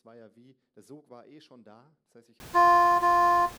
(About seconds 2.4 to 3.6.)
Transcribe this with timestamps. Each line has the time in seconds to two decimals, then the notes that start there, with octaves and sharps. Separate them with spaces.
2.54 F4
3.02 F4